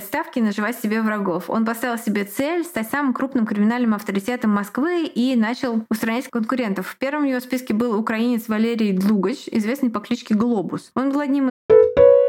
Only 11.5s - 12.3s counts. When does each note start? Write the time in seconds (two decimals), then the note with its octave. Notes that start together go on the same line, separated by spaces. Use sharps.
11.70 A4 B4
11.97 B4 C#5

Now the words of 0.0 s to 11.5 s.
ставки, наживать себе врагов. Он поставил себе цель стать самым крупным криминальным авторитетом Москвы и начал устранять конкурентов. В первом его списке был украинец Валерий Длугач, известный по кличке Глобус. Он был одним